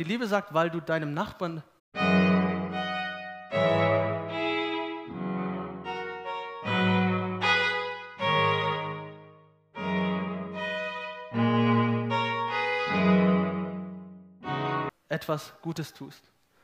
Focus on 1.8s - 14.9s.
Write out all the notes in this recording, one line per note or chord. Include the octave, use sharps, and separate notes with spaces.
F#2 E3 G#3 D#5 F#5
D#5 F#5
G#2 E3 G#3 C#5 E5
E4 G#4
E2 C#3 F#3
F#4 A#4
A#4 C#5
G#2 F#3 B4 D#5
G#4 B4
G#2 D#3 G#3 A#4 C#5
F#2 E3 G#3 A#4 C#5
B4 D#5
A#2 G#3
A#4 C#5
G#4 B4
F#2 E3 G#3
E2 C#3 G#3 D#4 F#4